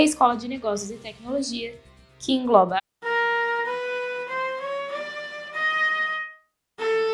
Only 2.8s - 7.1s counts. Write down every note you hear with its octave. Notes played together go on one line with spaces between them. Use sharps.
A#4
B4
C5
C#5
D5
D#5
A4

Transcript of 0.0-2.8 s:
a Escola de Negócios e Tecnologia, que engloba